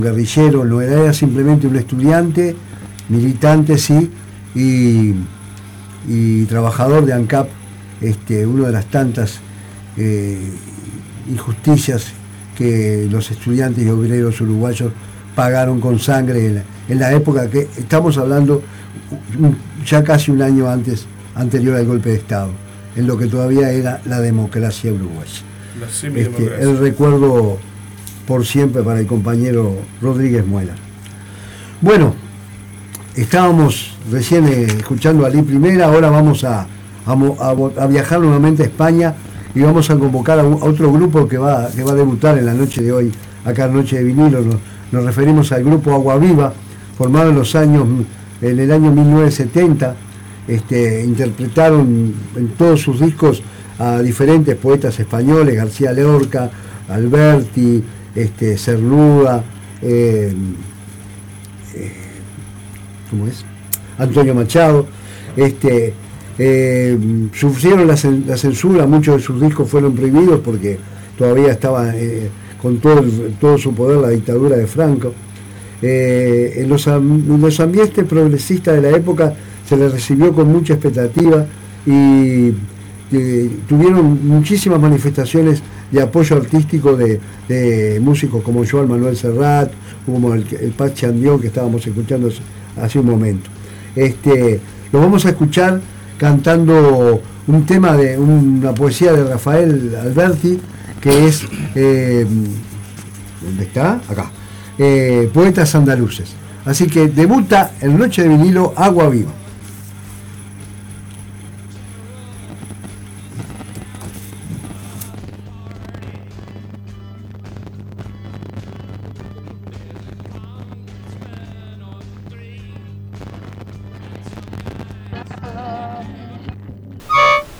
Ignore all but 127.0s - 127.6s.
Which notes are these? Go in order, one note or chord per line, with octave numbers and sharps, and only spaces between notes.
D5 C#6 D#6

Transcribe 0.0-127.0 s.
guerrillero, no era, era simplemente un estudiante, militante sí, y, trabajador de ANCAP, este, una de las tantas eh, injusticias que los estudiantes y obreros uruguayos pagaron con sangre en la época que estamos hablando ya casi un año antes, anterior al golpe de Estado, en lo que todavía era la democracia uruguaya. La Este, el recuerdo por siempre para el compañero Rodríguez Muela. Bueno, estábamos recién eh, escuchando a Ali Primera, ahora vamos a, viajar nuevamente a España y vamos a convocar a, un- a otro grupo que va, que va a debutar en la noche de hoy acá en Noche de Vinilo, nos, nos referimos al grupo Agua Viva, formado en los años, en el año 1970, este, interpretaron en todos sus discos a diferentes poetas españoles, García Lorca, Alberti, este, Cernuda, eh, eh, ¿cómo es? Antonio Machado. Este, eh, sufrieron la, cen- la censura, muchos de sus discos fueron prohibidos porque todavía estaba con todo, todo su poder la dictadura de Franco. Eh, los, los ambientes progresistas de la época se les recibió con mucha expectativa y eh, tuvieron muchísimas manifestaciones de apoyo artístico de, músicos como Joan Manuel Serrat, como el, el que estábamos escuchando hace- hace un momento. Este, lo vamos a escuchar cantando un tema de una poesía de Rafael Alberti que es eh, ¿dónde está? Acá. Eh, Poetas andaluces. Así que debuta en Noche de vinilo Agua Viva.